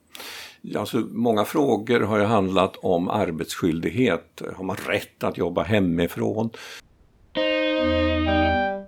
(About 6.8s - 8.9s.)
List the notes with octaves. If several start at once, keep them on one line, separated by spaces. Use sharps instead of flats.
D#4 C5
E2
G3 G5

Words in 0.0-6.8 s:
Alltså, många frågor har ju handlat om arbetsskyldighet. Har man rätt att jobba hemifrån?